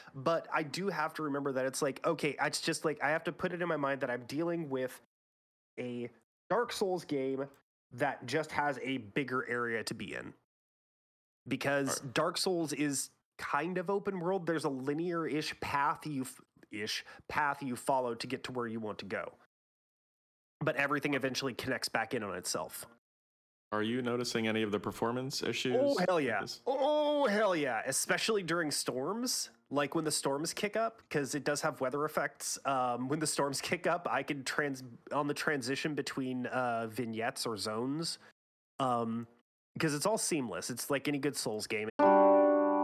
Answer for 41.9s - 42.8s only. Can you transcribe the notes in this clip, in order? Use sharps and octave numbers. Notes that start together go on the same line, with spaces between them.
G3 D4 F#4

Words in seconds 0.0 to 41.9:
but I do have to remember that it's like, okay, it's just like, I have to put it in my mind that I'm dealing with a Dark Souls game that just has a bigger area to be in because Dark Souls is kind of open world. There's a linear-ish path you ish path you follow to get to where you want to go, but everything eventually connects back in on itself. Are you noticing any of the performance issues? Oh hell yeah! Oh hell yeah! Especially during storms, like when the storms kick up, because it does have weather effects. Um, when the storms kick up, I can trans on the transition between uh, vignettes or zones. Um, because it's all seamless. It's like any good Souls game.